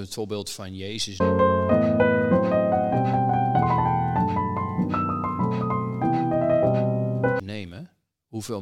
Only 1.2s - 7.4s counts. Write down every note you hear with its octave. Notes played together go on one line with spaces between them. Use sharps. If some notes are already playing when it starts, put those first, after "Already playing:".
Already playing: F#2 F#3 A3 C5
C5
A2 E3 B3 D#5
B4
A2 F#3 C4 C5
D#5
F#5
B2 G3 C4 G5
G5
F#5
G5
E2 B2 A3 F#5
C6
B5
A5
G5
G2 F#3 A3 A5
B5
C6
G2 D#3 F#3 B3
E6
D#6
C6
B2 F#3 A3 C4 B5
D#6
C6
C3 E3 B3 G5
D#5
E5
D#5
B2 G3 C4 D#5
C4 B4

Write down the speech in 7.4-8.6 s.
nemen, hoeveel